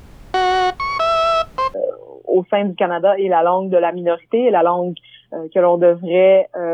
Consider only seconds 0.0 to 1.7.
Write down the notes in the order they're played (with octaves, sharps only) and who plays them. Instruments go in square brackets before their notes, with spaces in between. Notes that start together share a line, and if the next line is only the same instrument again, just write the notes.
[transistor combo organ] F#4
C#6
E5
C5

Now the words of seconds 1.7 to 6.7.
au sein du Canada est la langue de la minorité la langue que l'on devrait